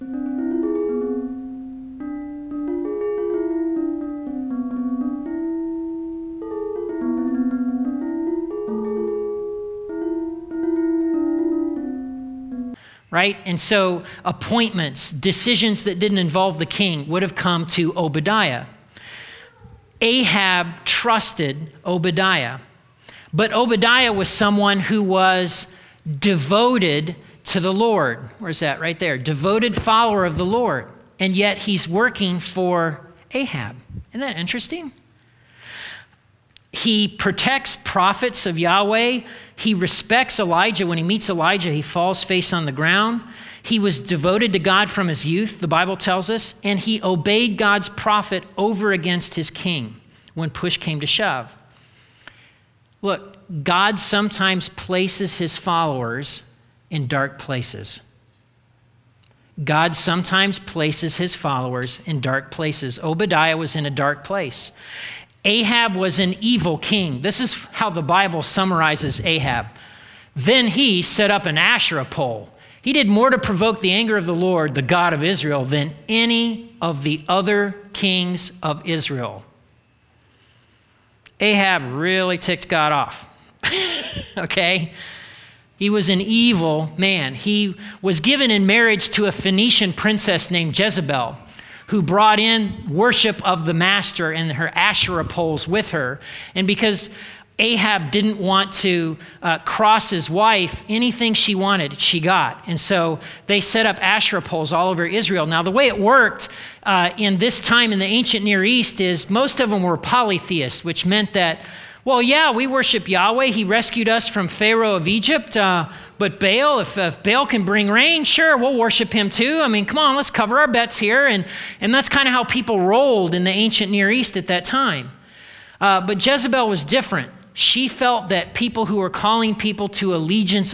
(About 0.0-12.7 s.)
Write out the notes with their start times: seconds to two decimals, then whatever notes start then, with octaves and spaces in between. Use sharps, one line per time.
0.01 C4
0.14 D4
0.26 C4
0.38 E4
0.51 F4
0.63 G#4
0.75 G#4
0.89 B3
1.01 C4
2.00 D4
2.51 D4
2.68 F4
2.85 G#4
3.01 G#4
3.18 F4
3.30 F4
3.34 E4
3.51 E4
3.76 D4
4.01 D4
4.27 C4
4.50 B3
4.71 B3
4.76 C4
5.01 D4
5.26 E4
6.42 A4
6.51 G#4
6.76 F4
6.89 E4
7.01 B3
7.18 C4
7.28 C4
7.35 B3
7.51 B3
7.68 C4
7.85 D4
8.01 E4
8.27 F4
8.51 G#4
8.68 A3 A4
8.85 G#4
8.97 F4
9.08 G#4
9.89 E4
10.02 F4
10.51 E4
10.63 F4
10.76 E4
11.01 E4
11.14 D4
11.26 E4
11.39 F4
11.52 D4
11.76 C4
12.52 B3